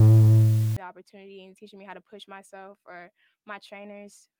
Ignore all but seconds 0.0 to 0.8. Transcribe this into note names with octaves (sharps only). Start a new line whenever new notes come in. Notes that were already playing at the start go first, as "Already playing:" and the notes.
Already playing: A2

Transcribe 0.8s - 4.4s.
the opportunity and teaching me how to push myself, or my trainers.